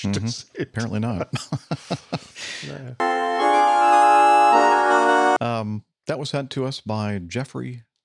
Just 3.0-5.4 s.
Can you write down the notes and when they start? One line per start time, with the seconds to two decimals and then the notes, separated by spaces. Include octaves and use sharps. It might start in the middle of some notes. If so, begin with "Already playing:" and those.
Already playing: C4 F4 A4 C6
3.39 D4 F4 G#4 C#6
3.53 D6
3.67 F6
3.81 E6
3.92 D#6
4.02 E6
4.51 A#3 D4 F#4 A#5
4.70 G#5
4.89 F#5
5.08 F#5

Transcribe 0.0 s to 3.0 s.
It? Apparently not. No.